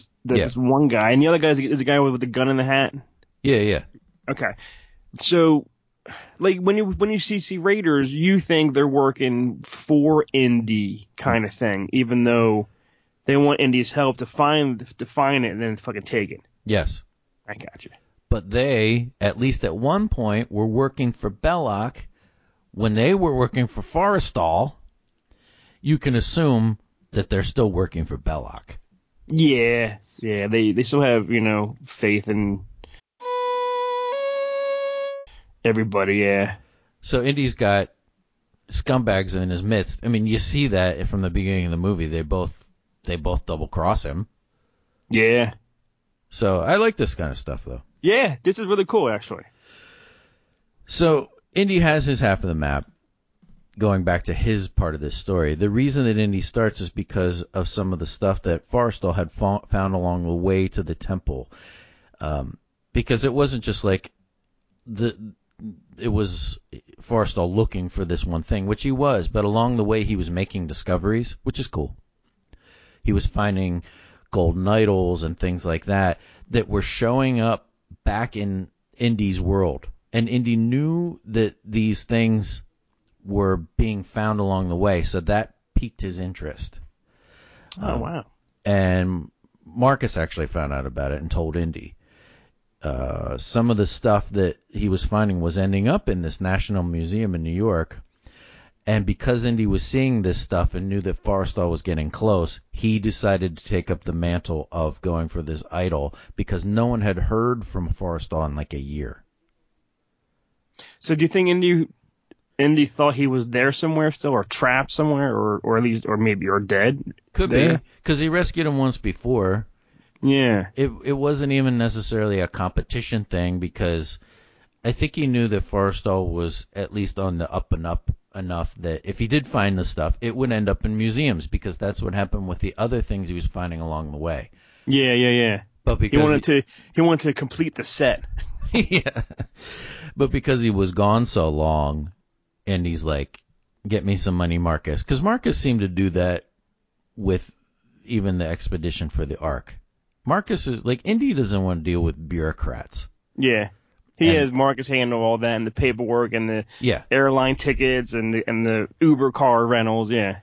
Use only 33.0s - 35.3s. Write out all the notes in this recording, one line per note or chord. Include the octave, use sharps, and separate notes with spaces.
B4
C#5